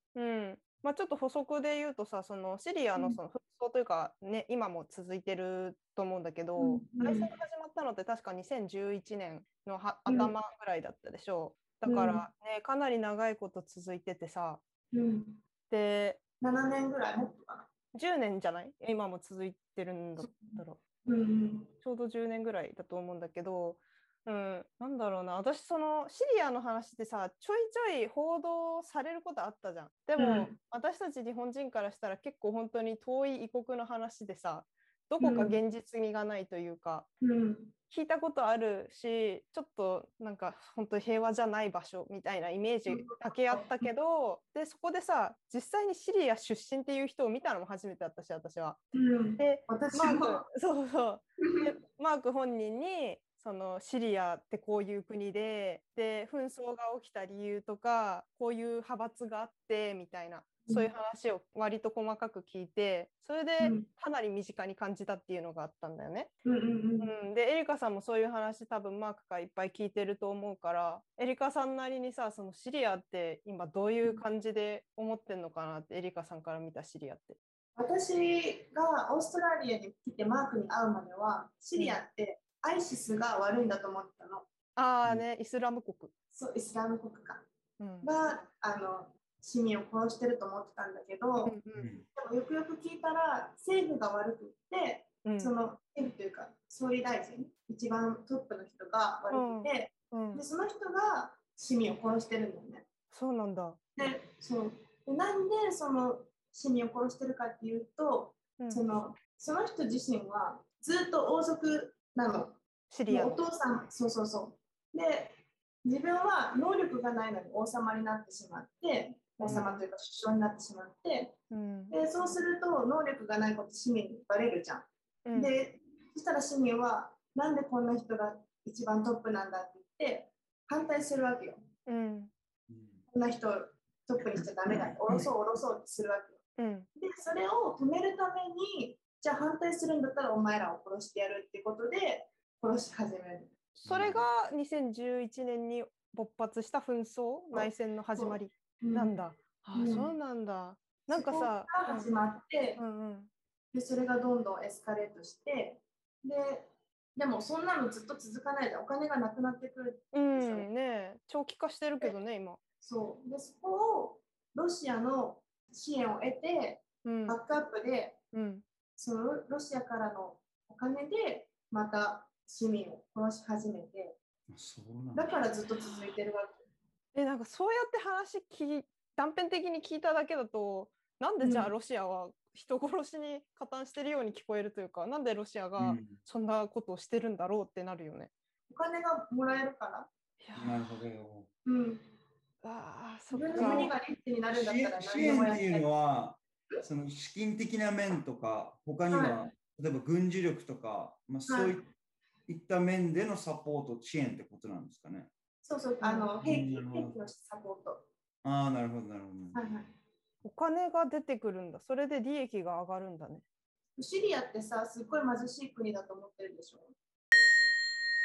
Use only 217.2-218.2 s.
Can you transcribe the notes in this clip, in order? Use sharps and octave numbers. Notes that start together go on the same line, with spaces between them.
A#6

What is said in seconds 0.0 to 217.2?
うんまあ、ちょっと補足で言うとさそのシリアうんのその紛争というか、ね今も続いてると思うんだけど、うん内戦が始まったのって確か2011年の頭ぐらいだったでしょう。だからね、かなり長いこと続いててさうん。で7年ぐらいもっとかな。10年じゃない？今も続いてるんだったら。うん。ちょうど10年ぐらいだと思うんだけど、うん、なんだろうな私そのシリアの話ってさちょいちょい報道されることあったじゃん。でも、うん私たち日本人からしたら結構本当に遠い異国の話でさどこか現実味がないというか、うん。聞いたことあるしちょっとなんか本当に平和じゃない場所みたいなイメージだけあったけどでそこでさ実際にシリア出身っていう人を見たのも初めてだったし私は。うん。で私マーもクそうそう。でマーク本人にそのシリアってこういう国でで紛争が起きた理由とかこういう派閥があってみたいなそういう話を割と細かく聞いてそれでうんかなり身近に感じたっていうのがあったんだよね。うんうんでエリカさんもそういう話多分マークからいっぱい聞いてると思うからエリカさんなりにさそのシリアって今どういう感じで思ってんのかなってエリカさんから見たシリアって。私がオーストラリアに来てマークに会うまではシリアってアイシスが悪いんだと思ってたの。ああね、イスラム国。そうイスラム国家うんがあの市民を殺してると思ってたんだけど、うんでうんもよくよく聞いたら政府が悪くって、うんその政府というか総理大臣一番トップの人が悪くて、うんでその人が市民を殺してるんだよね。そうなんだ。でそうでなんでその市民を殺してるかっていうと、うんそのその人自身はずっと王族なの。シリアお父さん、そうそうそう。で、自分は能力がないのに王様になってしまって、王様というか首相になってしまって、うんでそうすると能力がないこと市民にバレるじゃん。うんで、そしたら市民は、なんでこんな人が一番トップなんだって言って、反対するわけよ。うんこんな人トップにしちゃダメだ。下ろそう下ろそうってするわけよ。うんで、それを止めるために、じゃあ反対するんだったらお前らを殺してやるってことで、殺し始める。それが2011年に勃発した紛争？内戦の始まりなんだ。あうん。そうなんだ。なんかさ始まって、うんうん。でそれがどんどんエスカレートしてででもそんなのずっと続かないでお金がなくなってくるうんねえ。長期化してるけどね今。そう。でそこをロシアの支援を得てうん。バックアップでうん。そのロシアからのお金でまた市民を殺し始めて。あそうなんだ。だからずっと続いてるわけえなんかそうやって話聞い断片的に聞いただけだとなんでじゃあうんロシアは人殺しに加担してるように聞こえるというか、なんでロシアうがんそんなことをしてるんだろうってなるよね。お金がもらえるから、いやなるほどよ。うん、あーそっか。がリッチになるんだっ支たら支援っていうのは、その資金的な面とか、他には、は例えば軍事力とか、まあ、そういった面でのサポート、支援ってことなんですかね。そうそうあの兵器うん兵器のサポートああ、なるほど、なるほど。はいはいお金が出てくるんだ。それで利益が上がるんだね。シリアってさ、すっごい貧しい国だと思ってるでしょ？